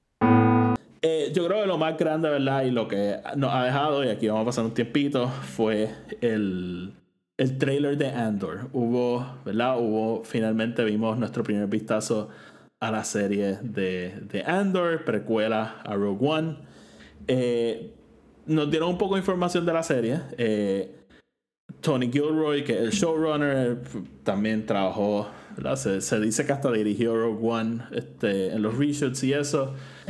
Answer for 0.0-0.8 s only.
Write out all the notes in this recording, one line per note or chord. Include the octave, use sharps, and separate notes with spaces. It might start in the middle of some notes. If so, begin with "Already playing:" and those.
A2 B3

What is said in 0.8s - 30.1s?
Eh, yo creo que lo más grande, ¿verdad? Y lo que nos ha dejado, y aquí vamos a pasar un tiempito, fue el, el trailer de Andor. Hubo, ¿verdad? Hubo, finalmente vimos nuestro primer vistazo a la serie de, de Andor, precuela a Rogue One. Eh, nos dieron un poco de información de la serie. Eh, Tony Gilroy, que es el showrunner, también trabajó, se, dice que hasta dirigió Rogue One este, en los reshoots y eso.